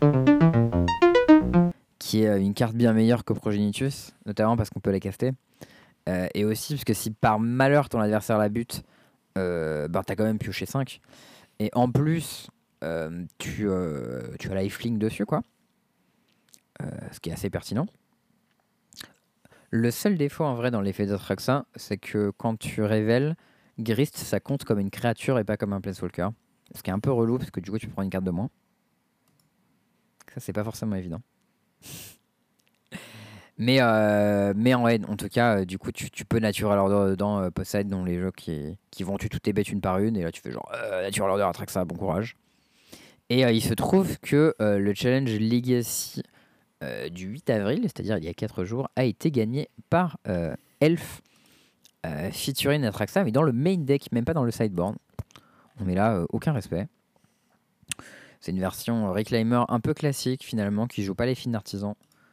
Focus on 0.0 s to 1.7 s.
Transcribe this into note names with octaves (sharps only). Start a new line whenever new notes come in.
D3
C3
D4
E3
A#2
F2
A#5
F4
B4
D#4
B1
F3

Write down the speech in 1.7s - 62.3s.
qui est euh, une carte bien meilleure que Progenitus, notamment parce qu'on peut la caster. Euh, et aussi parce que si par malheur ton adversaire la bute, euh, ben, t'as quand même pioché 5. Et en plus, euh, tu, euh, tu as lifelink dessus, quoi. Euh, ce qui est assez pertinent. Le seul défaut en vrai dans l'effet d'Atraxa, c'est que quand tu révèles, Grist, ça compte comme une créature et pas comme un Planeswalker. Ce qui est un peu relou parce que du coup tu prends une carte de moins. Ça c'est pas forcément évident. Mais, euh, mais en, en tout cas, euh, du coup, tu, peux Natural Order dedans, euh, Poseid, dans les jeux qui, qui vont tuer toutes tes bêtes une par une, et là tu fais genre euh, Natural Order, attraque bon courage. Et euh, il se trouve que euh, le challenge Legacy euh, du 8 avril, c'est-à-dire il y a 4 jours, a été gagné par euh, Elf, euh, featuring Atraxa, mais dans le main deck, même pas dans le sideboard. On met là euh, aucun respect. C'est une version Reclaimer un peu classique finalement, qui joue pas les fines artisans